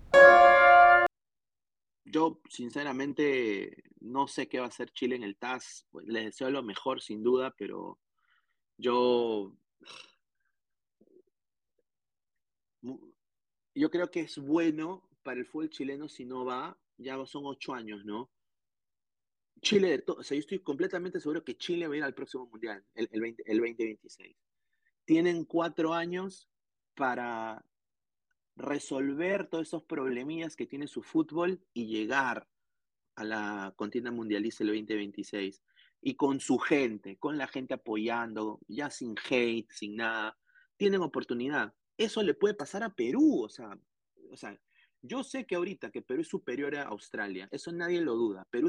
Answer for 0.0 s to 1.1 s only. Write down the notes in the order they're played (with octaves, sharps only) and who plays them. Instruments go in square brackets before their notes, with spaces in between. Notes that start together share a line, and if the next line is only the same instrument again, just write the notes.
[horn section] F4 D5 F5 [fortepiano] C#5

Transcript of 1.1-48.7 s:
yo sinceramente no sé qué va a hacer Chile en el TAS. Les deseo lo mejor sin duda, pero yo yo creo que es bueno para el fútbol chileno si no va, ya son ocho años, ¿no? Chile, o sea, yo estoy completamente seguro que Chile va a ir al próximo mundial, el, el, 2026. Tienen cuatro años para resolver todos esos problemillas que tiene su fútbol y llegar a la contienda mundialista el 2026. Y con su gente, con la gente apoyando, ya sin hate, sin nada, tienen oportunidad eso le puede pasar a Perú, o sea, o sea, yo sé que ahorita que Perú es superior a Australia, eso nadie lo duda, Perú